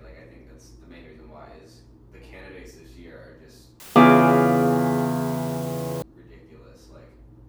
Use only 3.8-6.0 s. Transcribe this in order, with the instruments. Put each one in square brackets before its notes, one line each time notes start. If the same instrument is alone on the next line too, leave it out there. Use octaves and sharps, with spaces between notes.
[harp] E2 C#3 E3 F4 D6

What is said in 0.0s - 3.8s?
Like I think that's the main reason why is the candidates this year are just